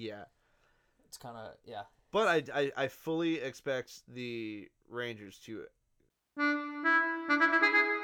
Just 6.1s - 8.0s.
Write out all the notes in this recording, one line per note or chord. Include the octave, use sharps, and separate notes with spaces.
D4
E4
D4
E4
E4
G#4
G#4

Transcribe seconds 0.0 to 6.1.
yeah. It's kind of yeah. But I, I I fully expect the Rangers to